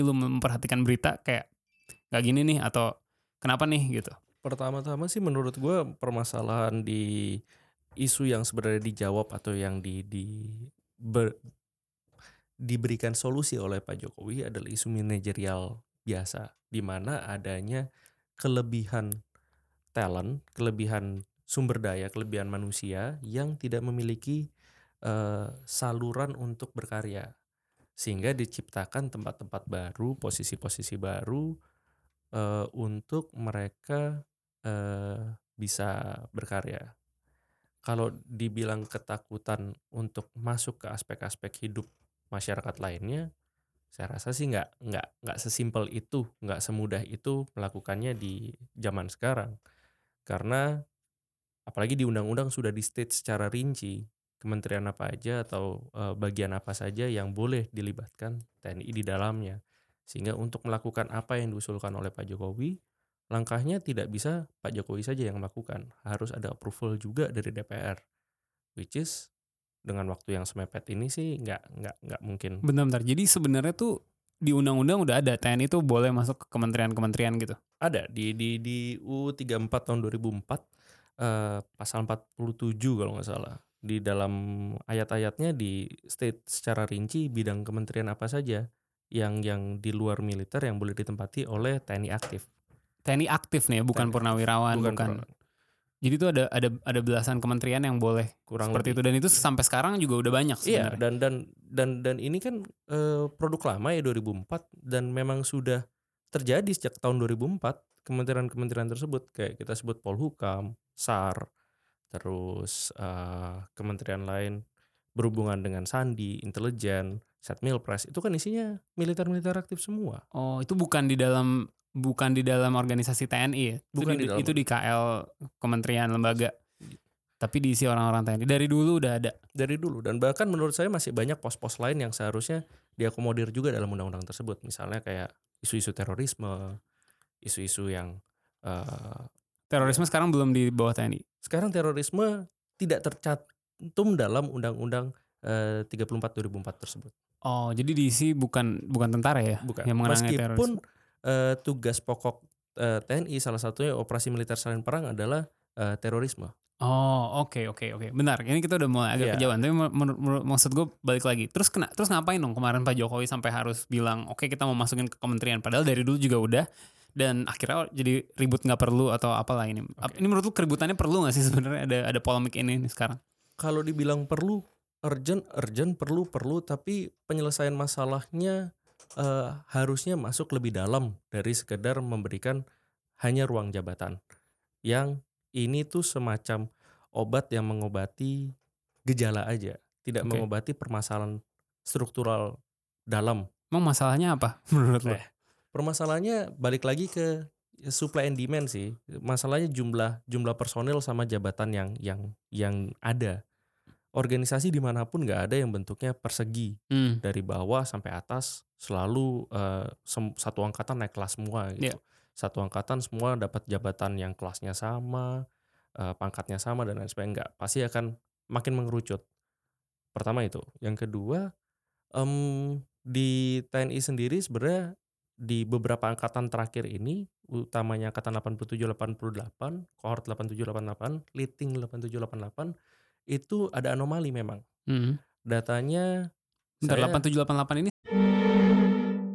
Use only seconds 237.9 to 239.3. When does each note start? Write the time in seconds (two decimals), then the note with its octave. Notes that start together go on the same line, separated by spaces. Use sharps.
238.10 G3 G#3 B3 A4 A#4